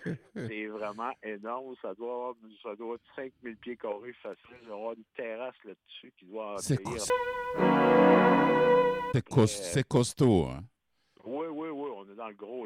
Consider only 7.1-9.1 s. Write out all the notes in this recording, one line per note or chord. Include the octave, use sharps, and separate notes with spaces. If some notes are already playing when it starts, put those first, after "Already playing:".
Already playing: B4
D#3 F#3 A#3 C#4 B4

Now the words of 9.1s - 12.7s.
c'est costaud. Hein? Oui, oui, oui, on est dans le gros.